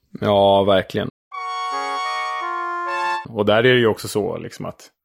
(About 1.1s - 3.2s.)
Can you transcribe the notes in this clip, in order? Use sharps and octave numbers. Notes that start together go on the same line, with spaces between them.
A#4 F#5 C#6
C#4 G#4
D#5 D6
F4
C#5 A5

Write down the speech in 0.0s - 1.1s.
Ja, verkligen.